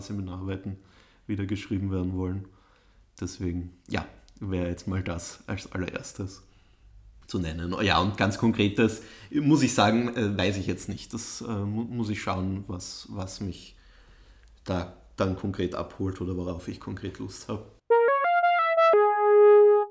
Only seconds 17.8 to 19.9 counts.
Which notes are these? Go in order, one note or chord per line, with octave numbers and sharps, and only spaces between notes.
A#4
C#5
F5
F5
E5
E5
G#4